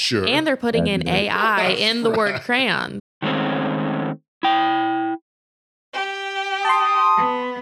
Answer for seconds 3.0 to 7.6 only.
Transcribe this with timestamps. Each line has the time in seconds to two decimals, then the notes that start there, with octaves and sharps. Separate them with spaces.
3.22 D#3 G#3 A3 C4 C#4
4.43 E4 G5
5.94 G4
6.65 A5 C6 D#6
7.16 B3